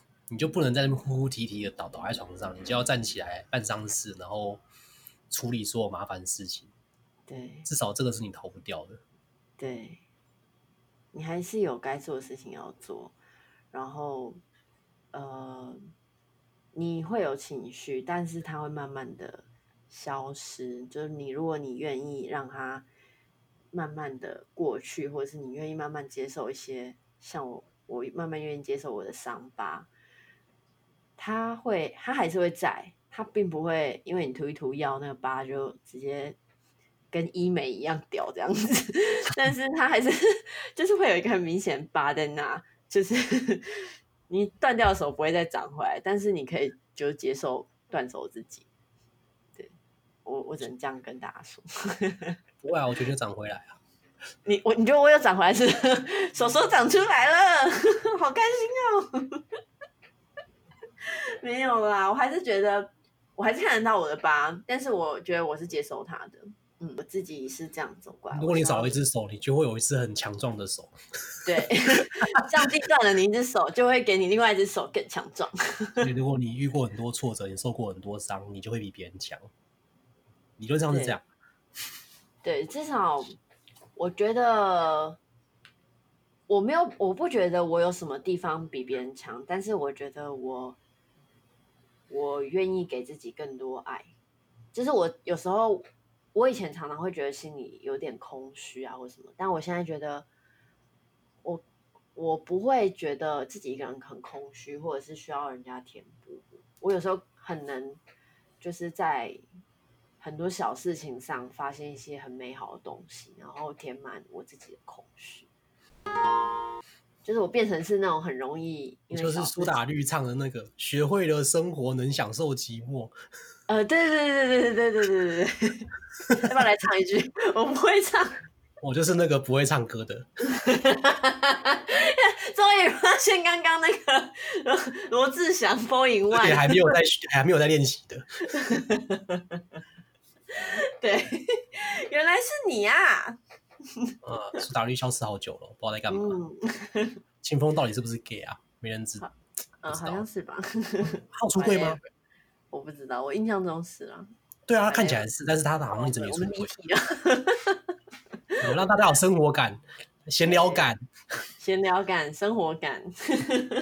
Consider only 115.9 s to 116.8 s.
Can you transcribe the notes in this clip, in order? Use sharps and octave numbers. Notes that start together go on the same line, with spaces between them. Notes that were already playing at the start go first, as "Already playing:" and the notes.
G#4
A#4
F4